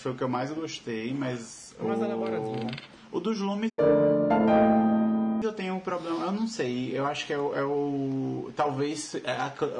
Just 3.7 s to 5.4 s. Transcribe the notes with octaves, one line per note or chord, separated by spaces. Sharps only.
F2 D3 A3 A#4 D5
A2 A3 C4 F5 A5
D#5 G5